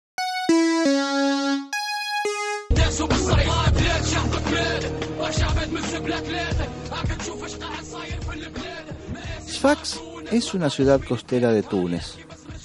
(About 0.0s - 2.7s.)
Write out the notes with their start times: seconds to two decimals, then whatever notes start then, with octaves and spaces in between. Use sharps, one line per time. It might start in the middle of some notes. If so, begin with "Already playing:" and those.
0.18 F#5
0.49 E4
0.85 C#4
1.73 G#5
2.25 G#4